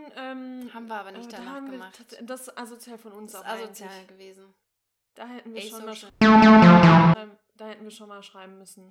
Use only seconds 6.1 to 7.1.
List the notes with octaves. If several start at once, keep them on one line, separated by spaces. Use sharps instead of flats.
A3
A3
F3
E3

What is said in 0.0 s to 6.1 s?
Ähm, Haben wir aber nicht da danach gemacht. Das ist asozial von uns Das ist auch asozial eigentlich. gewesen. Da hätten wir schon mal Asocial.